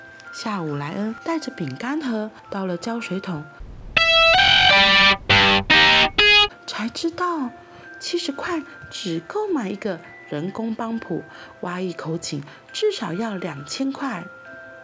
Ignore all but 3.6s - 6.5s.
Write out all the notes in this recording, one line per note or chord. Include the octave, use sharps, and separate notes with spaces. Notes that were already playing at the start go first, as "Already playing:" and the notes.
E5
F#5 G5
G3 D5
G2
D#4 G4
G#4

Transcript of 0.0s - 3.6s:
下午，莱恩带着饼干盒到了浇水桶，